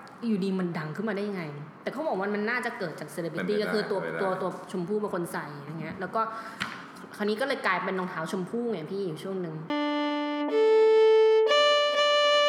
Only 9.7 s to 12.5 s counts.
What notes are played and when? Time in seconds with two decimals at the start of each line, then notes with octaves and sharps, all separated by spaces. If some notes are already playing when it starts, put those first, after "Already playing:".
Already playing: D4
10.50 A4
11.48 D5
11.96 D5